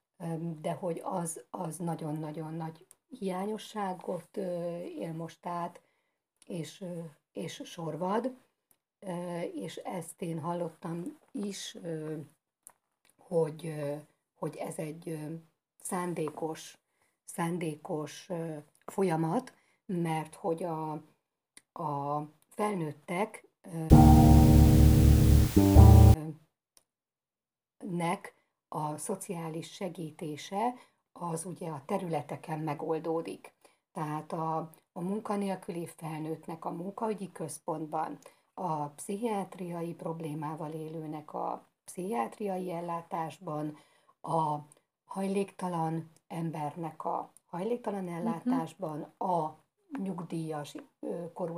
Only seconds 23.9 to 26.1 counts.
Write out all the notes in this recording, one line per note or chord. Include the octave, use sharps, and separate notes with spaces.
D1 C#2 D#3 A#3
G2
D#2 A2 G3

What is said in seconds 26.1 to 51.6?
felnőtteknek a szociális segítése az ugye a területeken megoldódik. Tehát a, a munkanélküli felnőttnek a munkaügyi központban, a pszichiátriai problémával élőnek a pszichiátriai ellátásban, a hajléktalan embernek a hajléktalan mhm. ellátásban, a nyugdíjas korú